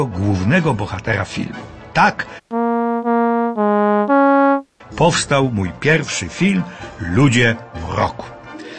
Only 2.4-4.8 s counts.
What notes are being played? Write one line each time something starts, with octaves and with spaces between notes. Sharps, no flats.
A#3
A#3
G#3
C#4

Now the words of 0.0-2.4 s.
głównego bohatera filmu. Tak